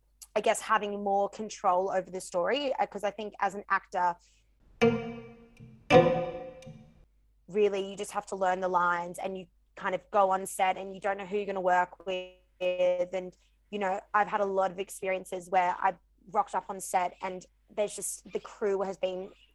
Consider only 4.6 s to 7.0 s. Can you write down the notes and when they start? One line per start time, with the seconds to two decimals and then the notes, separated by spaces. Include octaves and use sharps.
4.82 A#3
5.91 F3 B3 D4